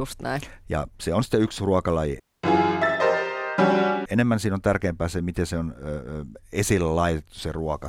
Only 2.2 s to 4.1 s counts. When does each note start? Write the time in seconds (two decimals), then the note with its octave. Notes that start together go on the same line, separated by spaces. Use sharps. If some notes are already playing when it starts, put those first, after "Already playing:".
2.43 F#2 E3 F4 G#4
2.81 E5 A6
3.00 G4 A#4 C5 D#5
3.58 G3 C#4 D4 F#4 G4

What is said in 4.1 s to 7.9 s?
Enemmän siinä on tärkeämpää se, miten se on ö, esille laitettu se ruoka.